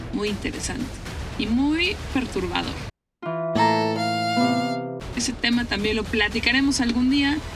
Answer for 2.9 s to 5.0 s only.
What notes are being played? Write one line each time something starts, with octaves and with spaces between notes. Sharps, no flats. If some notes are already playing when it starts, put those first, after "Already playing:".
E3 F4
A2 A#3 A4 A#5
F5
C3 B3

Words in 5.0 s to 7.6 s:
Ese tema también lo platicaremos algún día,